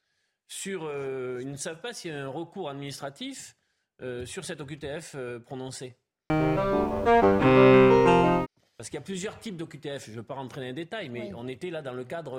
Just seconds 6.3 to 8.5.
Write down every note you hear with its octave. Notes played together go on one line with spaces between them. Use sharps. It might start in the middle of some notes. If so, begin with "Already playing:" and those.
Already playing: D#3
C3
G3
D2
G2
A#3
G2
C3 D#3
G3
G3
A#4
F3
D#4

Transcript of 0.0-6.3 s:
Sur, euh, ils ne savent pas s'il y a un recours administratif euh, sur cette OQTF prononcée.